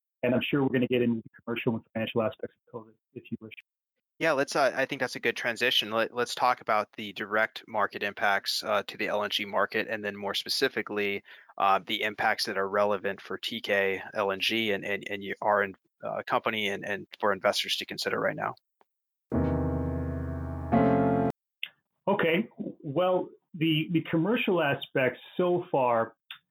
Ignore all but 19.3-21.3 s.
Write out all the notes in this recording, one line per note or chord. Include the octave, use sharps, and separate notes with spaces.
E2 C3 D#3
C3 F3 A3 C#4 F4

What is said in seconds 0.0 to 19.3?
And I'm sure we're going to get into the commercial and financial aspects of COVID if you wish. Yeah, let's. Uh, I think that's a good transition. Let, us talk about the direct market impacts uh, to the LNG market, and then more specifically, uh, the impacts that are relevant for Teekay LNG and and, and our uh, company and, and for investors to consider right now?